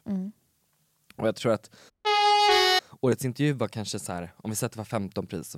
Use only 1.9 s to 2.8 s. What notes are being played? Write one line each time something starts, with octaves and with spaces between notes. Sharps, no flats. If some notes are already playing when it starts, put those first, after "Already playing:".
G#4
F#4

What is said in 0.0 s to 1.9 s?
Mm. Och jag tror att